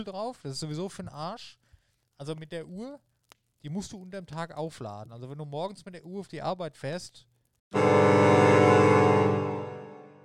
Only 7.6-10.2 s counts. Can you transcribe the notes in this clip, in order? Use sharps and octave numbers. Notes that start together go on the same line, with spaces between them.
G#2 B2 D3 G3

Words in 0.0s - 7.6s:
drauf, das ist sowieso für den Arsch. Also mit der Uhr, die musst du unterm Tag aufladen. Also wenn du morgens mit der Uhr auf die Arbeit fährst,